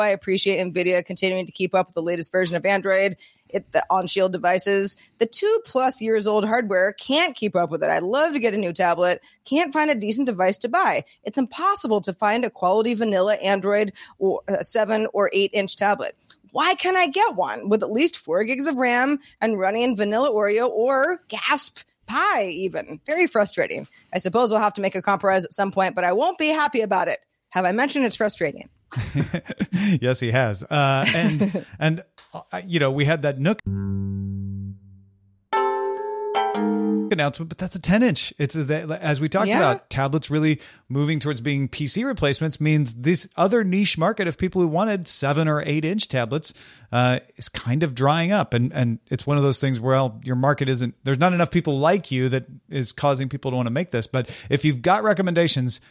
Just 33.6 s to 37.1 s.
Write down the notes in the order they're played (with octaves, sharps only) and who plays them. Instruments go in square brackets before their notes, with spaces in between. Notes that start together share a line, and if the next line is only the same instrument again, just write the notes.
[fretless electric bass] G2
[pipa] C4 A4 [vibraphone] G4
[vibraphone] G#4
[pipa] A3 G5 B5
[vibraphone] G#3 D#4 A4 [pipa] A#3